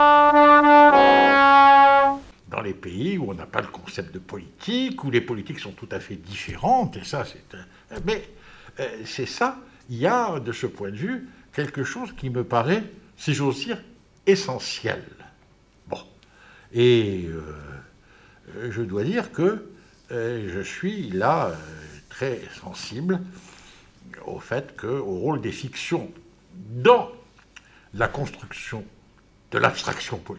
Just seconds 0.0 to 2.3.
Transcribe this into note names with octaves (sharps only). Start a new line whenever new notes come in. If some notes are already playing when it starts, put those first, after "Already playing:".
Already playing: D4
D4
D4
G#2 F#3 B3 C#4